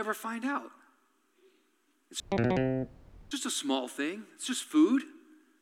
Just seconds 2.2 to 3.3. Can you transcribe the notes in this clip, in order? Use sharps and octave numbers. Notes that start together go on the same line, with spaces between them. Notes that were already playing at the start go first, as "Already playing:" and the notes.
G3
A#2
B2
F#3
C3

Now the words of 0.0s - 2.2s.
ever find out? It's